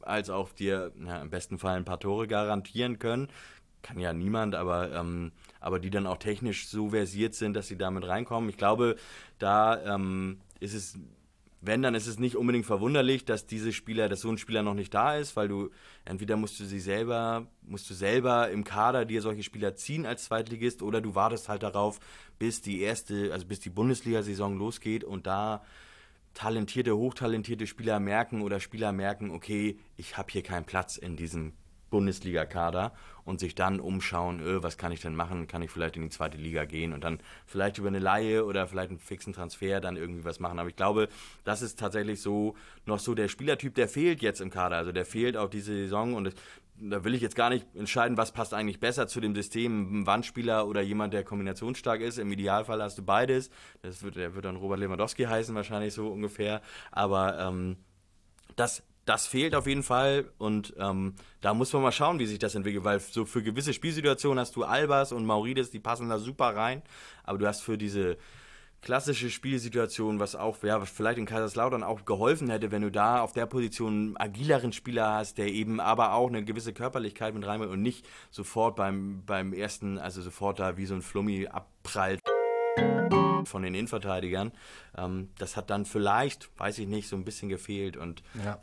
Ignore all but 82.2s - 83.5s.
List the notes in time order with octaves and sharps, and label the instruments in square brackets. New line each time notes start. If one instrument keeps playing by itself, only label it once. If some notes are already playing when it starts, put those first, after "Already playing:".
[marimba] G#4 C5 D6 [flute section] A#4 F5
[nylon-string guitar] C#3 [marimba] G#3 B3 A4
[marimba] F3
[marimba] D#3 C#4 [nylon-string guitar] F#3 G4 [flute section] A#5 B5 C#6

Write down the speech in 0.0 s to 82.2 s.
als auch dir na, im besten Fall ein paar Tore garantieren können kann ja niemand, aber, ähm, aber die dann auch technisch so versiert sind, dass sie damit reinkommen. Ich glaube, da ähm, ist es, wenn, dann ist es nicht unbedingt verwunderlich, dass diese Spieler, dass so ein Spieler noch nicht da ist, weil du entweder musst du sie selber, musst du selber im Kader dir solche Spieler ziehen als Zweitligist oder du wartest halt darauf, bis die erste, also bis die Bundesliga-Saison losgeht und da talentierte, hochtalentierte Spieler merken oder Spieler merken, okay, ich habe hier keinen Platz in diesem Bundesliga-Kader und sich dann umschauen, öh, was kann ich denn machen, kann ich vielleicht in die zweite Liga gehen und dann vielleicht über eine Laie oder vielleicht einen fixen Transfer dann irgendwie was machen. Aber ich glaube, das ist tatsächlich so noch so der Spielertyp, der fehlt jetzt im Kader. Also der fehlt auch diese Saison und da will ich jetzt gar nicht entscheiden, was passt eigentlich besser zu dem System, ein Wandspieler oder jemand, der kombinationsstark ist. Im Idealfall hast du beides. Das wird, der wird dann Robert Lewandowski heißen, wahrscheinlich so ungefähr. Aber ähm, das das fehlt auf jeden Fall und ähm, da muss man mal schauen, wie sich das entwickelt, weil so für gewisse Spielsituationen hast du Albers und Maurides, die passen da super rein, aber du hast für diese klassische Spielsituation, was auch, ja, was vielleicht in Kaiserslautern auch geholfen hätte, wenn du da auf der Position einen agileren Spieler hast, der eben aber auch eine gewisse Körperlichkeit mit reinbringt und nicht sofort beim, beim ersten, also sofort da wie so ein Flummi abprallt